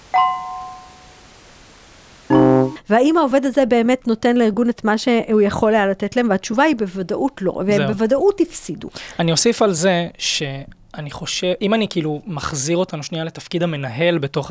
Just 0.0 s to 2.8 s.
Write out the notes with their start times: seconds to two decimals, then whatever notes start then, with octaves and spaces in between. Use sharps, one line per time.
0.14 F#5 A#5 C6
2.30 C3 D#4 A#5 C#6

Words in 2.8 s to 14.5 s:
והאם העובד הזה באמת נותן לארגון את מה שהוא יכול היה לתת להם, והתשובה היא בוודאות לא, והם זהו. בוודאות הפסידו. אני אוסיף על זה שאני חושב, אם אני כאילו מחזיר אותנו שנייה לתפקיד המנהל בתוך